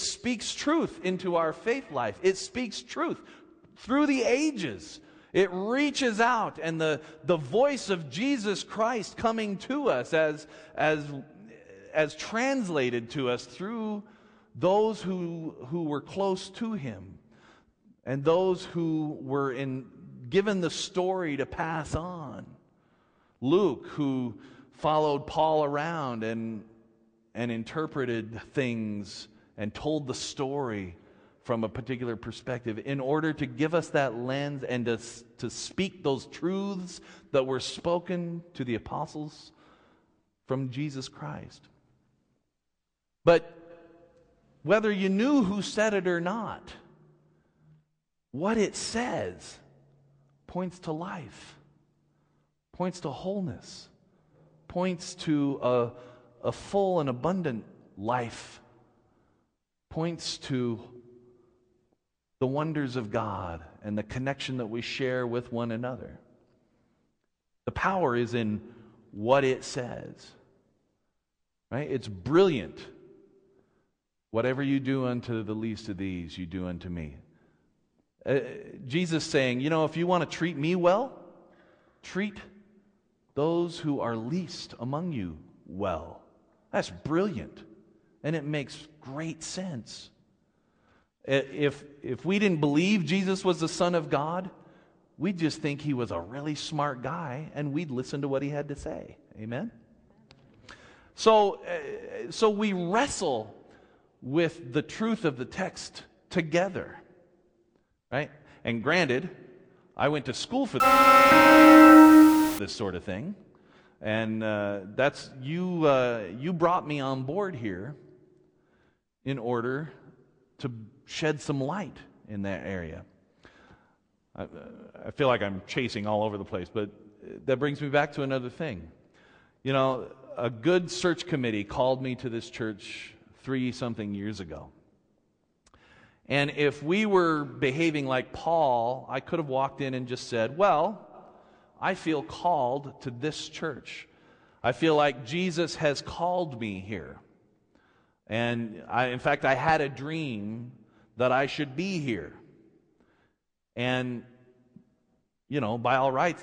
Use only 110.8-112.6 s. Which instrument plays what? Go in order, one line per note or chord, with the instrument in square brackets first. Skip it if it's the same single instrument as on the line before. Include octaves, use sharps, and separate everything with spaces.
[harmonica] C4 C#4 E6
[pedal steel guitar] D#4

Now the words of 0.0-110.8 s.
speaks truth into our faith life. It speaks truth through the ages. It reaches out and the, the voice of Jesus Christ coming to us as, as, as translated to us through those who, who were close to him and those who were in given the story to pass on. Luke, who followed Paul around and, and interpreted things and told the story from a particular perspective in order to give us that lens and to, to speak those truths that were spoken to the apostles from Jesus Christ. But whether you knew who said it or not, what it says points to life, points to wholeness, points to a, a full and abundant life, points to the wonders of God and the connection that we share with one another. The power is in what it says. Right? It's brilliant. Whatever you do unto the least of these, you do unto me. Uh, Jesus saying, you know, if you want to treat me well, treat those who are least among you well. That's brilliant. And it makes great sense. If, if we didn't believe Jesus was the Son of God, we'd just think he was a really smart guy and we'd listen to what he had to say. Amen? So, uh, so we wrestle with the truth of the text together. Right? And granted, I went to school for